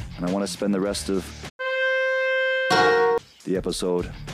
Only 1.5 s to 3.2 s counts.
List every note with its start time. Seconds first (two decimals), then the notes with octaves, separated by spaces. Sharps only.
1.60 C5
2.70 F#4 A#4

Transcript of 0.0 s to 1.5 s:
And I want to spend the rest of